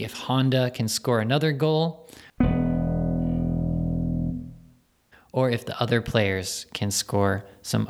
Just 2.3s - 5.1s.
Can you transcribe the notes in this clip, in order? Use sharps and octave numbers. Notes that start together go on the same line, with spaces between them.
E1 B3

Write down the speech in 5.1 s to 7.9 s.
or if the other players can score some